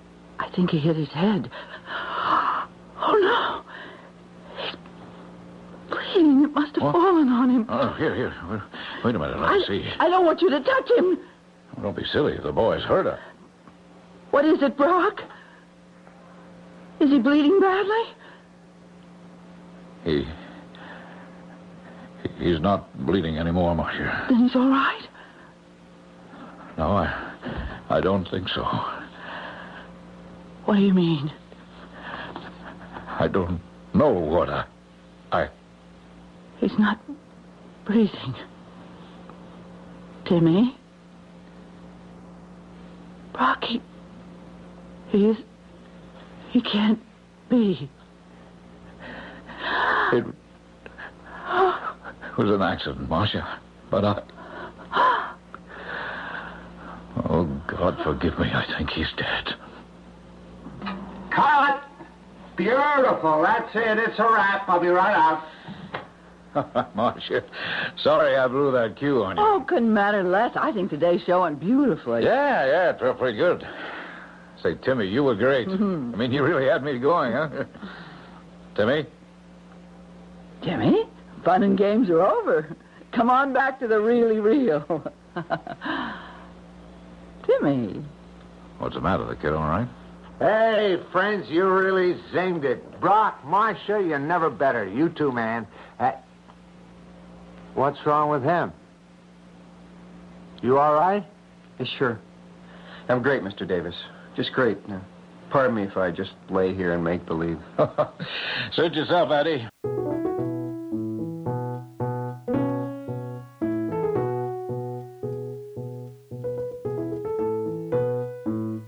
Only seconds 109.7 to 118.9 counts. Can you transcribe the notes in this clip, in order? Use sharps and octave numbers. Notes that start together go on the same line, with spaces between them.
B2 G#4
F#4
D4
E4
F#4
B2 E4
A2
E3
B2
B2
B3
B2 C#4
B2
A2 E4
E3 A4
G#4
B2 F#4
B2
B2 G#4
B2
B2
B4
B4
B4
B2 G#4
E4
G#4
A4
A2 A4
E3
B2 B4
A2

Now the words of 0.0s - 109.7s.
I think he hit his head. Oh, no. He's bleeding. It must have What? fallen on him. Oh, here, here. Wait- a minute. Let I, me see. I don't want you to touch him. Oh, don't be silly. The boy's hurt her. What is it, Brock? Is he bleeding badly? He. He's not bleeding anymore, Marcia. Then he's all right. No, I. I don't think so. What do you mean? I don't know what I. I. He's not breathing. Timmy? Brock, he. He's. He can't be. It was an accident, Marcia. But I. Oh, God forgive me. I think he's dead. Cut! Beautiful. That's it. It's a wrap. I'll be right out. Marcia, sorry I blew that cue on you. Oh, couldn't matter less. I think today's show went beautifully. Yeah, yeah, it felt pretty good. Say, Timmy, you were great. Mm-hmm. I mean, you really had me going, huh? Timmy? Timmy, fun and games are over. Come on back to the really real. Timmy. What's the matter? The kid all right? Hey, friends, you really zinged it. Brock, Marcia, you're never better. You too, man. Uh, what's wrong with him? You all right? Yeah, sure. I'm great, Mr. Davis. Just great. Now, pardon me if I just lay here and make believe. Suit yourself, Eddie.